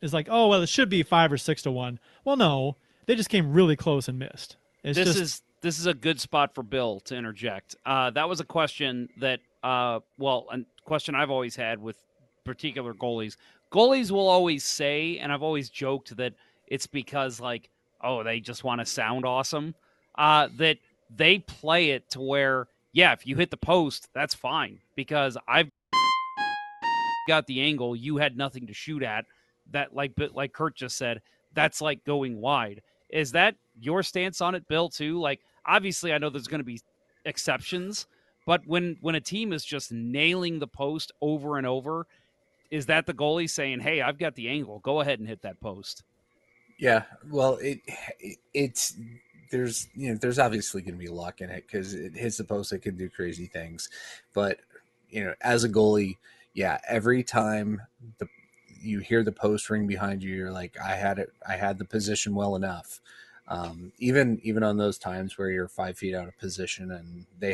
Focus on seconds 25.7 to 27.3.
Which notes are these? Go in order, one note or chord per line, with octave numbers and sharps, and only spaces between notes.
C6
G#5
A#5